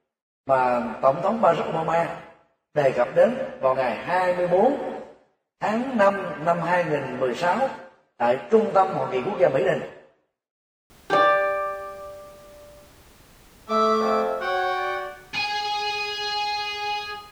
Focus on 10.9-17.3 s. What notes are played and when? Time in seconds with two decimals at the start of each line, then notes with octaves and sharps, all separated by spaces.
11.10 G4 D5
13.69 A3 E5 D6
14.00 F2 E5
14.41 F#4 C#5 F#5 G5
14.78 D5
15.35 G#4 G#5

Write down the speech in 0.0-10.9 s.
mà tổng thống barack obama đề cập đến vào ngày 24 tháng 5 năm 2016 tại trung tâm hội nghị quốc gia Mỹ Đình